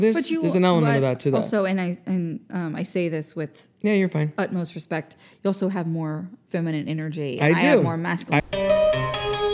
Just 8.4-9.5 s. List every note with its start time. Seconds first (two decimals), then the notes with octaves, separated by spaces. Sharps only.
8.53 G3
8.69 D#5
8.93 C3
9.14 G#4
9.33 G#4